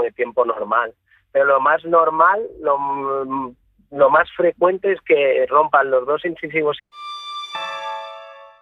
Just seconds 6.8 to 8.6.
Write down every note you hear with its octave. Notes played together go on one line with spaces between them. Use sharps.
D6
C#5 E5 A5